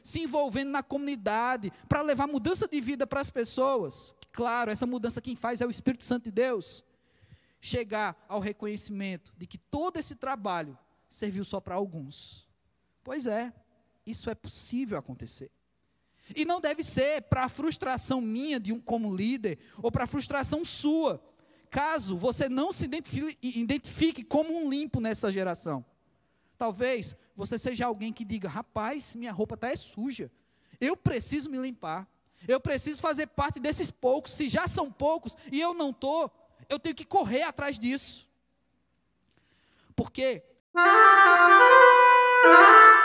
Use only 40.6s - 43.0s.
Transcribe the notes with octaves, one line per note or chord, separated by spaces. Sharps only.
F4
G4
A4
G4
G4
F4
F4
G4
B4
C5
B4
E4
F4
G4
A4